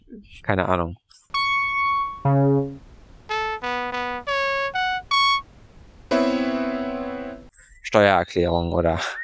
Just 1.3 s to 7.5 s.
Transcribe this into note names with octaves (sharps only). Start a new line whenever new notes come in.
C#6
C#3
A4
B3
B3
C#5
F#5
C#6
B3 C4 E4 B4 C#5 E5